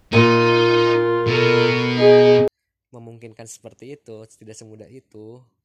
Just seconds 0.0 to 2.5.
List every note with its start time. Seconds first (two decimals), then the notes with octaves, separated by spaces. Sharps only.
0.13 A#2 D#4 F4
1.27 B2 A4 A#4
1.96 D#4 G#4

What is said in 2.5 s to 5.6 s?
memungkinkan seperti itu tidak semudah itu.